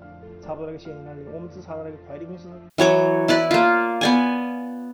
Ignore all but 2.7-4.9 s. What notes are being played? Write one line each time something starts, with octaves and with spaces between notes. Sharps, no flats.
E3 F#3 C#5 D6
E4 B4 D5
A#3 F4
B3 D5 G#5